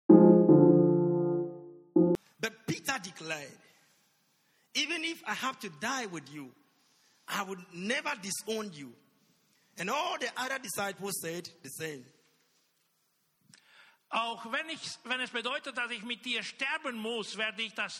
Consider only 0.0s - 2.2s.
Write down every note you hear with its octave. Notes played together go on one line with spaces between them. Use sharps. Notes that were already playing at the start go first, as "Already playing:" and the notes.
F3 G#3
D3 F3
F3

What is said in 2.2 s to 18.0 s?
But Peter declared, Even if I have to die with you, I would never disown you. And all the other disciples said the same. auch wenn, ich, wenn es bedeutet, dass ich mit dir sterben muss, werde ich das